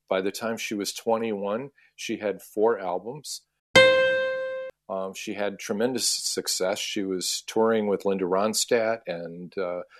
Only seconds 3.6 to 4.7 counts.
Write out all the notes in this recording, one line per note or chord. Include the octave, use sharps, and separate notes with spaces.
C5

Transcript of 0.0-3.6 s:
By the time she was 21, she had four albums.